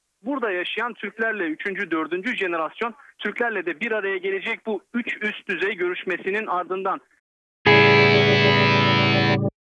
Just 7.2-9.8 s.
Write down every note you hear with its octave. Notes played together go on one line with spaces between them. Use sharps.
A2 C#3 G3 B3 E4 G#4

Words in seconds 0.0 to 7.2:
burada yaşayan Türklerle 3. 4. jenerasyon Türklerle de bir araya gelecek bu 3 üst düzey görüşmesinin ardından